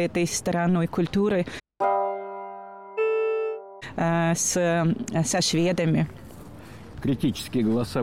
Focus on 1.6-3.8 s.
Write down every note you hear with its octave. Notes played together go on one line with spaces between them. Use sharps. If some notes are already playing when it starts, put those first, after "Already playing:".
G3 D#5 F5
A4